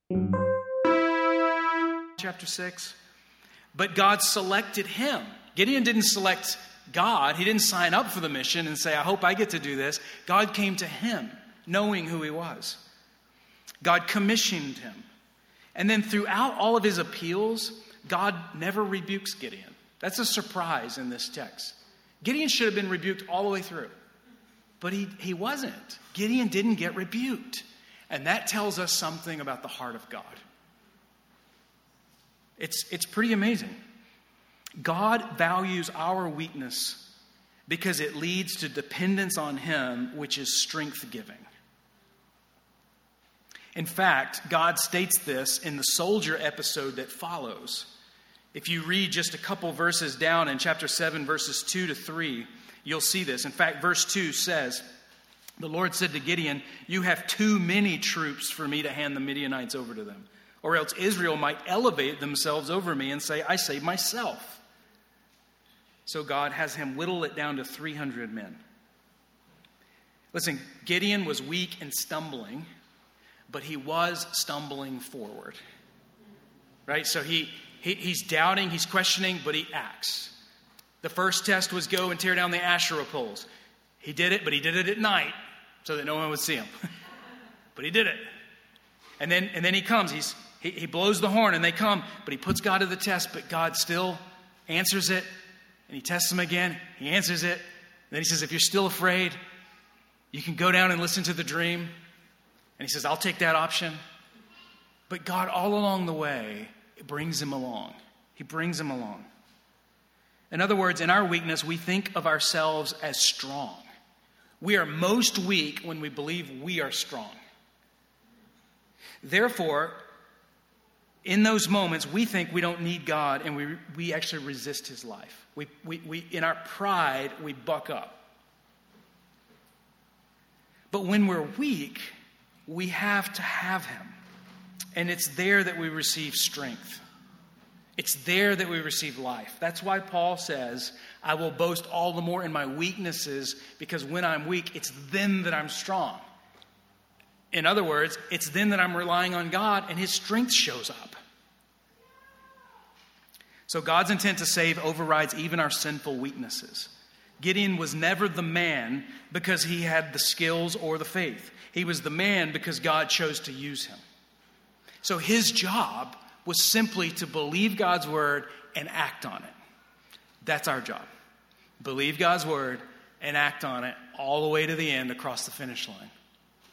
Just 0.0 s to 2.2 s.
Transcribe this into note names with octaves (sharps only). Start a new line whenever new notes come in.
G2 F#3
C5
E4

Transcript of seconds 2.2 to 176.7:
chapter 6. But God selected him. Gideon didn't select God, he didn't sign up for the mission and say, I hope I get to do this. God came to him knowing who he was. God commissioned him. And then throughout all of his appeals, God never rebukes Gideon. That's a surprise in this text. Gideon should have been rebuked all the way through, but he, he wasn't. Gideon didn't get rebuked. And that tells us something about the heart of God. It's, it's pretty amazing. God values our weakness because it leads to dependence on Him, which is strength giving. In fact, God states this in the soldier episode that follows. If you read just a couple verses down in chapter 7, verses 2 to 3, you'll see this. In fact, verse 2 says, The Lord said to Gideon, You have too many troops for me to hand the Midianites over to them, or else Israel might elevate themselves over me and say, I save myself. So God has him whittle it down to 300 men. Listen, Gideon was weak and stumbling but he was stumbling forward. Right? So he, he, he's doubting, he's questioning, but he acts. The first test was go and tear down the Asherah poles. He did it, but he did it at night so that no one would see him. but he did it. And then, and then he comes. He's, he, he blows the horn and they come, but he puts God to the test, but God still answers it. And he tests him again. He answers it. Then he says, If you're still afraid, you can go down and listen to the dream. And he says, I'll take that option. But God, all along the way, brings him along. He brings him along. In other words, in our weakness, we think of ourselves as strong. We are most weak when we believe we are strong. Therefore, in those moments, we think we don't need God and we, we actually resist his life. We, we, we, in our pride, we buck up. But when we're weak, we have to have Him. And it's there that we receive strength. It's there that we receive life. That's why Paul says, I will boast all the more in my weaknesses because when I'm weak, it's then that I'm strong. In other words, it's then that I'm relying on God and His strength shows up. So God's intent to save overrides even our sinful weaknesses. Gideon was never the man because he had the skills or the faith. He was the man because God chose to use him. So his job was simply to believe God's word and act on it. That's our job. Believe God's word and act on it all the way to the end across the finish line.